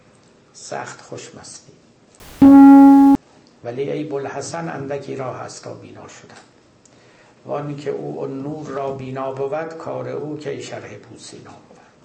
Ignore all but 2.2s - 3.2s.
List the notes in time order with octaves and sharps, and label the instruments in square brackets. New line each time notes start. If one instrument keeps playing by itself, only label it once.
[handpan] C#4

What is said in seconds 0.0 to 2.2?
سخت خوشمستی.